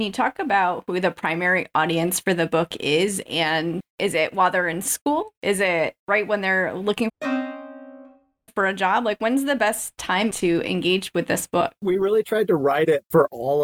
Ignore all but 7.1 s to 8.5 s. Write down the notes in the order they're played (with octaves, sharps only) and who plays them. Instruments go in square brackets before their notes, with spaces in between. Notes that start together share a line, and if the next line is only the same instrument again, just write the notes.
[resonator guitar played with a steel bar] C4 C#4 D#5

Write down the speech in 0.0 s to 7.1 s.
you talk about who the primary audience for the book is? And is it while they're in school? Is it right when they're looking